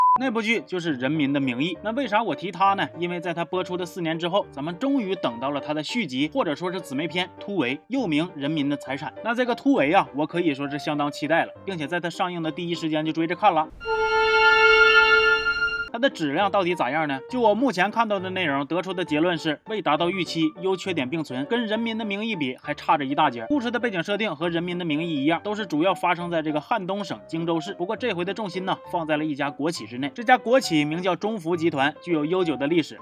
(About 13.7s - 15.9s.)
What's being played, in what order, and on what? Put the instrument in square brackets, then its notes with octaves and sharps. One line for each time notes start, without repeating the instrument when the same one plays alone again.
[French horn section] A4 [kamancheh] F6